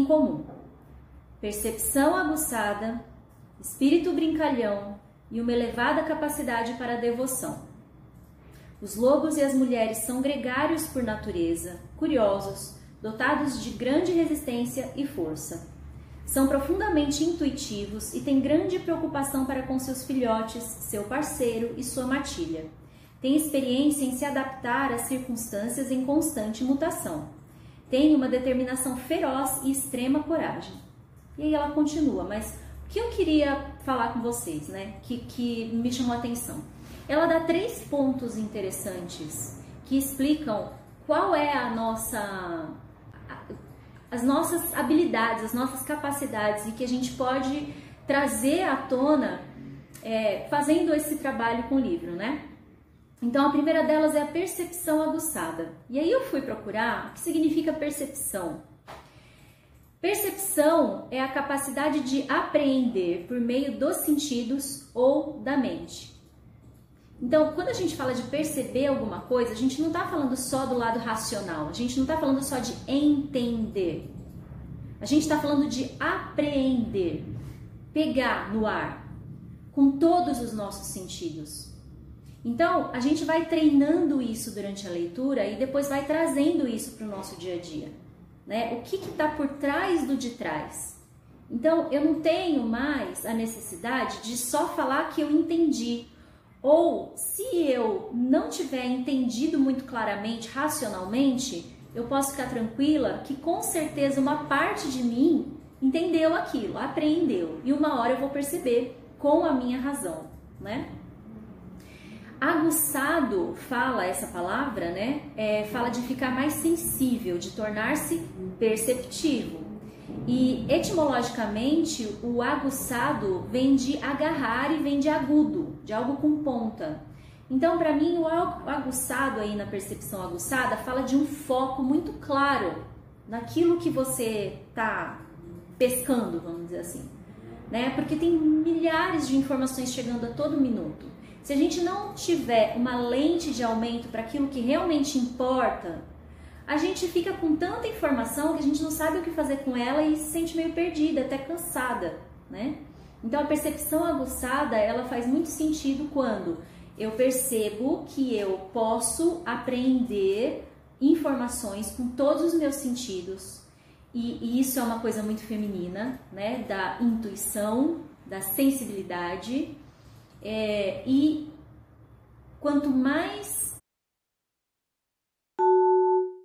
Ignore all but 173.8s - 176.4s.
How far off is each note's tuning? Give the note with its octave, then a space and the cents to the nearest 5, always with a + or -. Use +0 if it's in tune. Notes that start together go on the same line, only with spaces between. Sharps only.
F#4 +0 A5 +0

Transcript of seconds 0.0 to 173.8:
comum: percepção aguçada, espírito brincalhão e uma elevada capacidade para a devoção. Os lobos e as mulheres são gregários por natureza, curiosos, dotados de grande resistência e força. São profundamente intuitivos e têm grande preocupação para com seus filhotes, seu parceiro e sua matilha. Têm experiência em se adaptar às circunstâncias em constante mutação. Têm uma determinação feroz e extrema coragem. E aí ela continua, mas o que eu queria falar com vocês, né? Que, que me chamou a atenção. Ela dá três pontos interessantes que explicam qual é a nossa as nossas habilidades, as nossas capacidades e que a gente pode trazer à tona é, fazendo esse trabalho com o livro, né? Então a primeira delas é a percepção aguçada. E aí eu fui procurar o que significa percepção. Percepção é a capacidade de apreender por meio dos sentidos ou da mente. Então, quando a gente fala de perceber alguma coisa, a gente não está falando só do lado racional, a gente não está falando só de entender. A gente está falando de apreender, pegar no ar, com todos os nossos sentidos. Então, a gente vai treinando isso durante a leitura e depois vai trazendo isso para o nosso dia a dia. Né? O que está por trás do de trás? Então, eu não tenho mais a necessidade de só falar que eu entendi ou se eu não tiver entendido muito claramente, racionalmente, eu posso ficar tranquila que com certeza uma parte de mim entendeu aquilo, apreendeu, e uma hora eu vou perceber com a minha razão, né? Aguçado fala essa palavra, né? É, fala de ficar mais sensível, de tornar-se perceptivo. E etimologicamente, o aguçado vem de agarrar e vem de agudo, de algo com ponta. Então, para mim, o aguçado aí na percepção aguçada fala de um foco muito claro naquilo que você está pescando, vamos dizer assim. Né? Porque tem milhares de informações chegando a todo minuto. Se a gente não tiver uma lente de aumento para aquilo que realmente importa, a gente fica com tanta informação que a gente não sabe o que fazer com ela e se sente meio perdida, até cansada, né? Então a percepção aguçada, ela faz muito sentido quando eu percebo que eu posso aprender informações com todos os meus sentidos. E, e isso é uma coisa muito feminina, né? Da intuição, da sensibilidade. É, e quanto mais